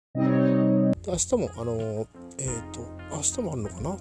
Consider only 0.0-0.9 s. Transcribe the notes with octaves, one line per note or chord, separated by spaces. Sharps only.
C3 G3 C4 D#4 D#5
C#5
D#4 D#5